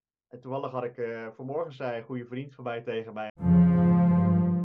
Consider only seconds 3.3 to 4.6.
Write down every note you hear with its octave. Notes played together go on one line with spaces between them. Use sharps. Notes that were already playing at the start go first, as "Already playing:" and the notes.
F2 C#3 F3
G#2
G2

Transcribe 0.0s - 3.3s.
En toevallig had ik eh, vanmorgen zei een goede vriend van mij tegen mij.